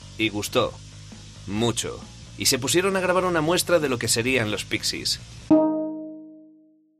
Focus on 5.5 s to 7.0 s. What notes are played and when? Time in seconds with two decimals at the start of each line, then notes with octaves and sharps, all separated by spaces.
5.51 D#4